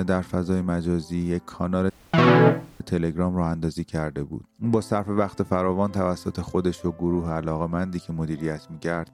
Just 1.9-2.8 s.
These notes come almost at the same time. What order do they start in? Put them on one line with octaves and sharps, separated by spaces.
E3 B2 C#4 D3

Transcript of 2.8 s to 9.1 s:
تلگرام راه اندازی کرده بود. با صرف وقت فراوان توسط خودش و گروه علاقه مندی که مدیریت می‌کرد